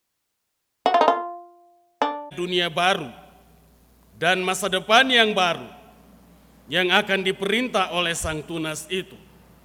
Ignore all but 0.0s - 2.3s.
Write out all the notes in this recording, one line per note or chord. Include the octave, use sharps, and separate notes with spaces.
F#4
F4
D#4
F4
D4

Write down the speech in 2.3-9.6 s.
dunia baru dan masa depan yang baru yang akan diperintah oleh Sang Tunas itu,